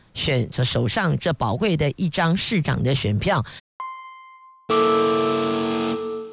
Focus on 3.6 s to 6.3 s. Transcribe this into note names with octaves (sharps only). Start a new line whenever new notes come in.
C6
A#3 E4 A4 D6